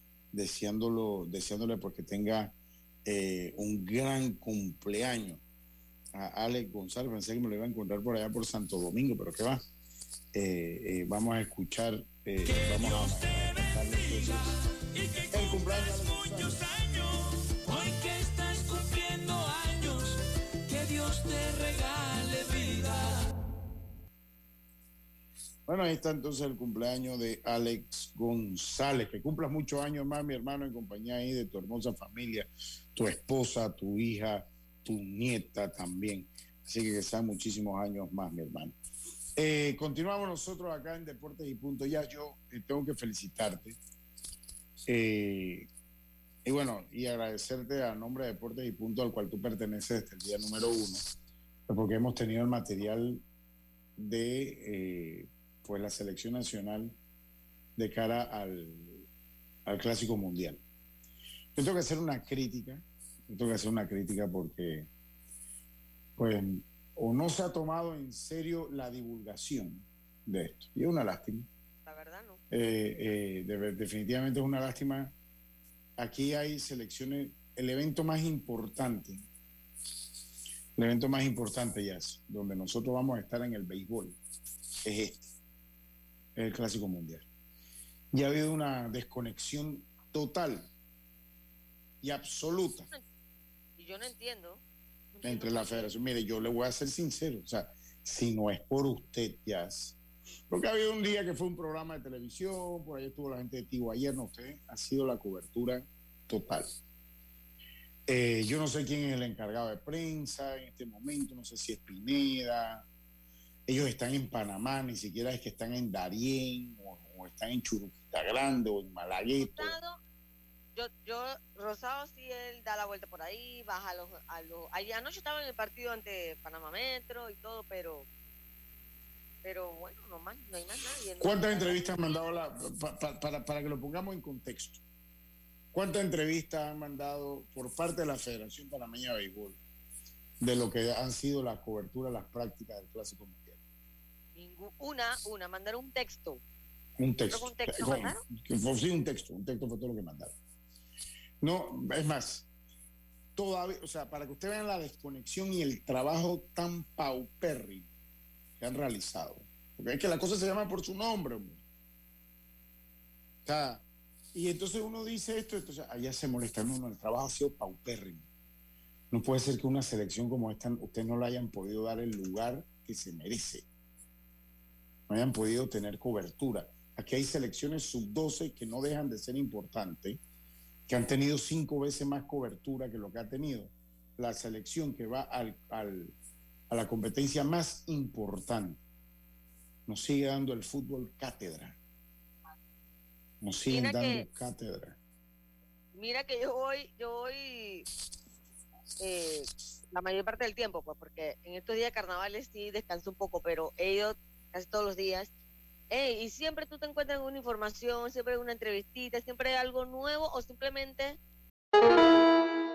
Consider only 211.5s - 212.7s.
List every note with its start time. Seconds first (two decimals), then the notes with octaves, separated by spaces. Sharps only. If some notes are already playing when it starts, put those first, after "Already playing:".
211.74 G#4
211.81 A#3
211.89 F4
211.97 E4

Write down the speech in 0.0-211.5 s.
Deseándolo, deseándole porque tenga eh, un gran cumpleaños a Alex González. Pensé que me lo iba a encontrar por allá por Santo Domingo, pero ¿qué va? Eh, eh, vamos a escuchar, eh, vamos a, el cumpleaños muchos años, hoy que estás cumpliendo años, que Dios te regale vida. Bueno, ahí está entonces el cumpleaños de Alex González, que cumplas muchos años más, mi hermano, en compañía ahí de tu hermosa familia, tu esposa, tu hija, tu nieta también. Así que que sean muchísimos años más, mi hermano. Eh, continuamos nosotros acá en Deportes y Punto. Ya yo eh, tengo que felicitarte. Eh, y bueno, y agradecerte a nombre de Deportes y Punto, al cual tú perteneces desde el día número uno, porque hemos tenido el material de pues la selección nacional de cara al, al Clásico Mundial. Yo tengo que hacer una crítica, yo tengo que hacer una crítica porque, pues, o no se ha tomado en serio la divulgación de esto. Y es una lástima. La verdad no. Eh, eh, definitivamente es una lástima. Aquí hay selecciones, el evento más importante, el evento más importante ya es, donde nosotros vamos a estar en el béisbol, es este, el Clásico Mundial. Y ha habido una desconexión total y absoluta. Y yo no entiendo entre la federación. Mire, yo le voy a ser sincero, o sea, si no es por usted, Jazz, porque ha habido un día que fue un programa de televisión, por ahí estuvo la gente de Tigo ayer, no usted, ha sido la cobertura total. Eh, yo no sé quién es el encargado de prensa en este momento, no sé si es Pineda. Ellos están en Panamá, ni siquiera es que están en Darién o, están en Churuquita Grande o en Malagueto yo, yo, Rosado sí, él da la vuelta por ahí, baja a los, a los, anoche estaba en el partido ante Panamá Metro y todo, pero, pero bueno, no más, no hay más nadie. ¿Cuántas entrevistas han mandado la, para, para que lo pongamos en contexto? ¿Cuántas entrevistas han mandado por parte de la Federación Panameña de Béisbol de lo que han sido las coberturas, las prácticas del Clásico Mundial? una, una, mandar un texto. Un texto. Un texto, sí, un texto, un texto fue todo lo que mandaron. No, es más, todavía, o sea, para que ustedes vean la desconexión y el trabajo tan paupérrimo que han realizado. Porque es que la cosa se llama por su nombre, hombre. Y entonces uno dice esto, entonces allá se molesta. No, no, el trabajo ha sido paupérrimo. No puede ser que una selección como esta ustedes no le hayan podido dar el lugar que se merece. No hayan podido tener cobertura. Aquí hay selecciones sub-12 que no dejan de ser importantes que han tenido cinco veces más cobertura que lo que ha tenido la selección que va al, a la competencia más importante. Nos sigue dando el fútbol cátedra. Nos sigue dando cátedra. Mira que yo voy, yo voy eh, la mayor parte del tiempo, pues, porque en estos días carnavales sí descanso un poco, pero he ido casi todos los días Y siempre tú te encuentras una información, siempre una entrevistita, siempre hay algo nuevo o simplemente,